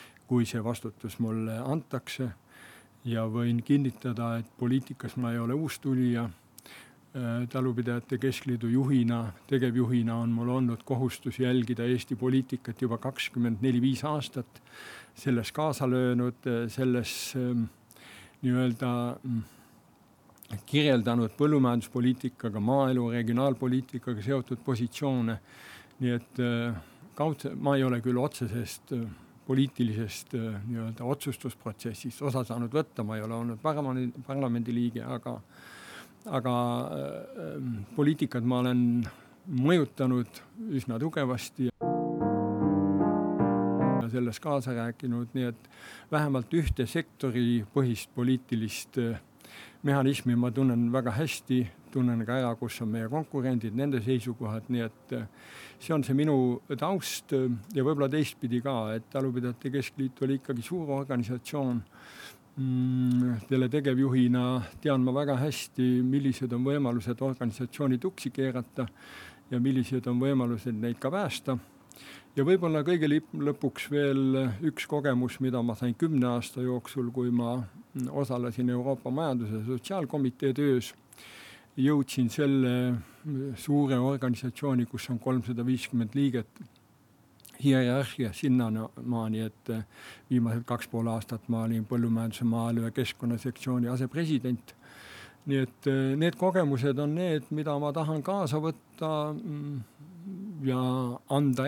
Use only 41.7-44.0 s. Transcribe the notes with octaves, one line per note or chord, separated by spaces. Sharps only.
D3 F3 A#3
G#2 G3 A#3
G2 D#3 G3 D4
F3 G#3 D4
A#2 G3 D4 F4
C3 D#3 G3 C4 D#4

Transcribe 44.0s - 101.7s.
ja selles kaasa rääkinud, nii et vähemalt ühte sektori põhist poliitilist mehhanismi ma tunnen väga hästi, tunnen ka ära, kus on meie konkurendid, nende seisukohad, nii et äh, see on see minu taust äh, ja võib-olla teistpidi ka, et Talupidajate Keskliit oli ikkagi suur organisatsioon mm,. selle tegevjuhina tean ma väga hästi, millised on võimalused organisatsiooni tuksi keerata ja millised on võimalused neid ka päästa ja võib-olla kõige lõpuks veel üks kogemus, mida ma sain kümne aasta jooksul, kui ma osalesin Euroopa Majandus- ja Sotsiaalkomitee töös jõudsin selle suure organisatsiooni, kus on kolmsada viiskümmend liiget, hierarhia sinnamaani, et viimased kaks pool aastat ma olin põllumajanduse, maaelu ja keskkonnasektsiooni asepresident. nii et need kogemused on need, mida ma tahan kaasa võtta mm, ja anda